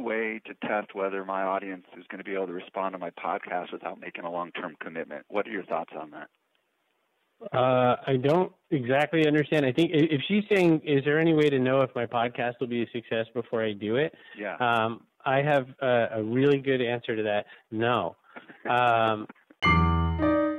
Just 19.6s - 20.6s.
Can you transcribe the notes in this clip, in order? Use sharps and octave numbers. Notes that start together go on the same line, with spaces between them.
E2 D6 C7 F#7
D#4 D5